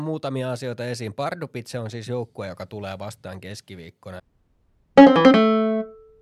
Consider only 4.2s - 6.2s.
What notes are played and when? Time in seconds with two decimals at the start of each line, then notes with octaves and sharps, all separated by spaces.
4.97 C#4
5.07 C4
5.16 E3
5.25 C4
5.34 A3